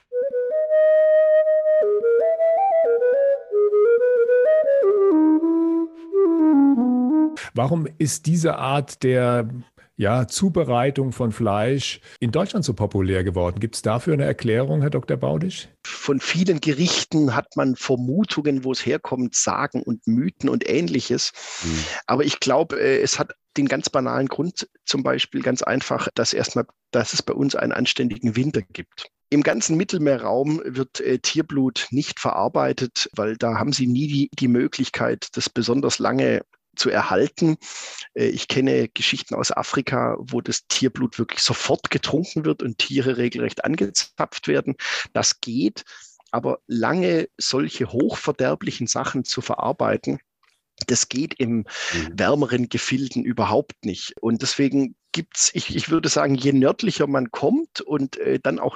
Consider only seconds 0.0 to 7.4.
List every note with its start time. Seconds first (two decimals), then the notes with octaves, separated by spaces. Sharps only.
0.13 B4
0.23 C#5
0.32 B4
0.51 D#5
0.69 D#5
1.45 D#5
1.64 D#5
1.82 G#4
2.02 A#4
2.20 E5
2.38 E5
2.58 G5
2.72 E5
2.85 A#4
2.99 B4
3.14 C#5
3.52 G#4
3.71 G#4
3.85 A#4
3.99 B4
4.17 A#4
4.26 B4
4.45 D#5
4.65 C#5
4.83 G4
4.91 G#4
4.97 G4
5.11 D#4
5.40 E4
6.13 G4
6.26 E4
6.39 D#4
6.53 C#4
6.76 A#3
6.81 B3
7.10 D#4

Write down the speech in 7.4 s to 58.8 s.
Warum ist diese Art der ja, Zubereitung von Fleisch in Deutschland so populär geworden. Gibt es dafür eine Erklärung, Herr Dr. Baudisch? Von vielen Gerichten hat man Vermutungen, wo es herkommt, Sagen und Mythen und ähnliches. Mhm. Aber ich glaube, äh, es hat den ganz banalen Grund, zum Beispiel ganz einfach, dass erstmal, dass es bei uns einen anständigen Winter gibt. Im ganzen Mittelmeerraum wird äh, Tierblut nicht verarbeitet, weil da haben sie nie die, die Möglichkeit, das besonders lange zu erhalten. Äh, ich kenne Geschichten aus Afrika, wo das Tierblut wirklich sofort getrunken wird und Tiere regelrecht angezapft werden. Das geht, aber lange solche hochverderblichen Sachen zu verarbeiten, das geht im mhm. wärmeren Gefilden überhaupt nicht. Und deswegen gibt's, ich, ich würde sagen, je nördlicher man kommt und äh, dann auch